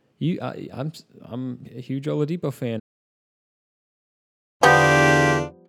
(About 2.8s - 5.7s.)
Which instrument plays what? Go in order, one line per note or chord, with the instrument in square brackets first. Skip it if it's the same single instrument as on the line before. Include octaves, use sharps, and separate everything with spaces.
[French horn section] E2 D3 [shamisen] F3 G3 B3 [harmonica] D4 F4 [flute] G4